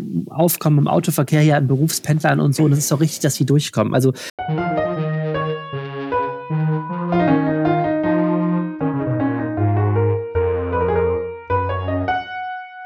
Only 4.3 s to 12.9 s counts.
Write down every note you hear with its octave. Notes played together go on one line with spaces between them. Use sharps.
F#5
D#3
F3 F5
D#3
D#5
F3
D#3
C#5
C#3
B4
D#3
F3
F4
D#4
D#3 C#4
D#4
F4
D#4
F3 D#4
D#3 C#4
C#3
D#4
B2
D#4
A#2 C#4
D#4
G#2 F4
F#4
A#4
F2 A#4
B4
A#4
G#4
A#4
F#2 B4
C#5
D#5
F#5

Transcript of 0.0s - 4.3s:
Aufkommen im Autoverkehr hier an Berufspendlern und so. Und es ist doch richtig, dass die durchkommen. Also